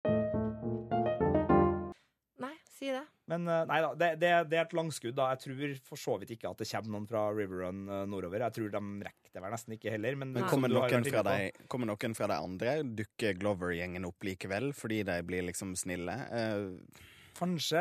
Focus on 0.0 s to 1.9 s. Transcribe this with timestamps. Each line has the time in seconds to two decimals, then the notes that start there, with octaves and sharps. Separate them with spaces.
0.05 A2 A3 D#5
0.34 A2 A3
0.62 A#2 A3
0.91 A#2 A3 F5
1.06 D#5
1.20 F2 D3 G3 A4
1.35 D#4
1.49 F2 D3 G3 F4